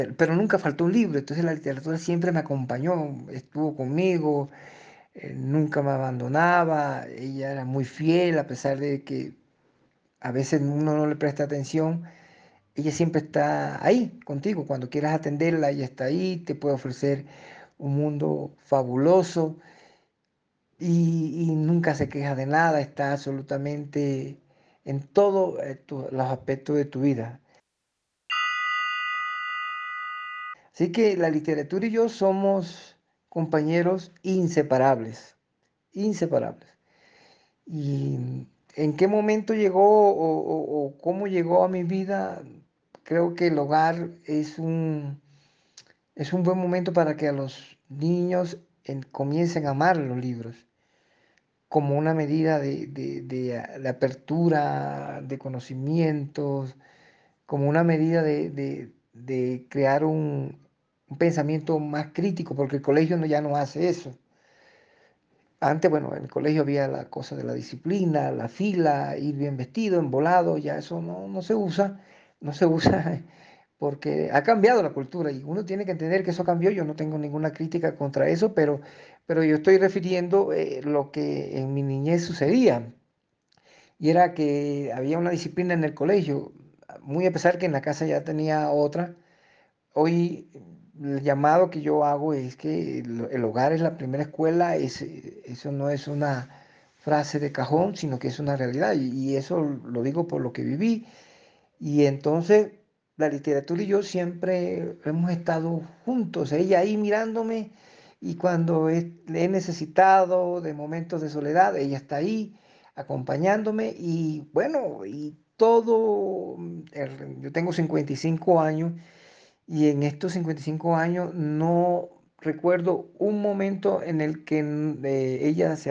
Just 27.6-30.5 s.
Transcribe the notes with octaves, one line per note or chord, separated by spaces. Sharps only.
D#6 E6 F#6 B6 D#7 F7